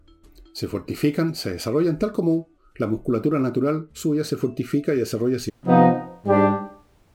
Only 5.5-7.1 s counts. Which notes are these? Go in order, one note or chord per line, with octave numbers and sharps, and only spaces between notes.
C3 F3 B3 D#4
G#2 G3 D4 G4 D5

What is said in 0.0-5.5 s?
se fortifican, se desarrollan tal como la musculatura natural suya se fortifica y desarrolla si